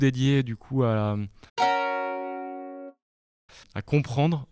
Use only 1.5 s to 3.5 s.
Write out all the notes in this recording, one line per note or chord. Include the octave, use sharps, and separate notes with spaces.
C#4 F#4 A#4